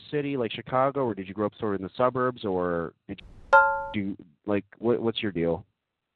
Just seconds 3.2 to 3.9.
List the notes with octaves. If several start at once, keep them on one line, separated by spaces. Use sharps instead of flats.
C#5 A5 C6 F6